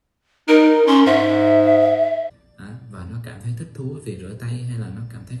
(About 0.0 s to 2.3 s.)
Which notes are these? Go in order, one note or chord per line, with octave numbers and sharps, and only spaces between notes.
D#4 A#4
C#4 C6
G#2 E5